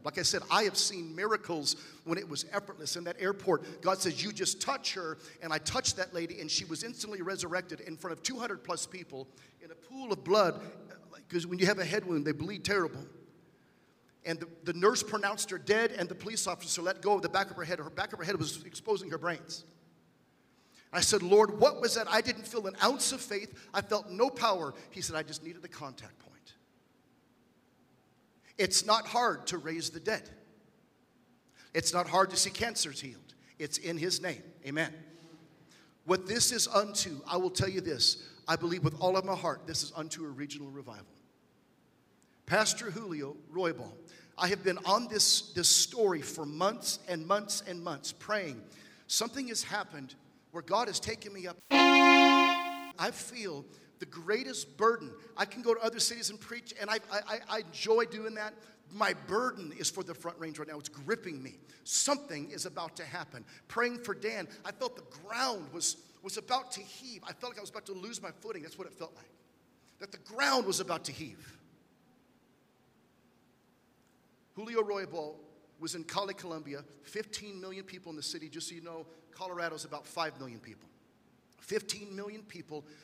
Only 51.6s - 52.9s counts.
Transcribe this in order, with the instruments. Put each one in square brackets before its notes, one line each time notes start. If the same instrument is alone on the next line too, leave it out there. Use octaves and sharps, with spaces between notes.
[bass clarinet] C#4 [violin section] F4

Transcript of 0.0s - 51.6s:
Like I said, I have seen miracles when it was effortless. In that airport, God says, You just touch her. And I touched that lady, and she was instantly resurrected in front of 200 plus people in a pool of blood. Because when you have a head wound, they bleed terrible. And the, the nurse pronounced her dead, and the police officer let go of the back of her head. Her back of her head was exposing her brains. I said, Lord, what was that? I didn't feel an ounce of faith. I felt no power. He said, I just needed a contact point. It's not hard to raise the dead. It's not hard to see cancers healed. It's in His name. Amen. What this is unto, I will tell you this. I believe with all of my heart, this is unto a regional revival. Pastor Julio Ruibal, I have been on this, this story for months and months and months praying. Something has happened where God has taken me up.